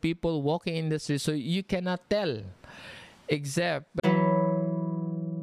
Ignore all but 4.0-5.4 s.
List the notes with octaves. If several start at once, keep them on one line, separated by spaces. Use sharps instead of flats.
E3 F#3 F#4 B4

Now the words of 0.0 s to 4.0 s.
people walking in the street. So you cannot tell except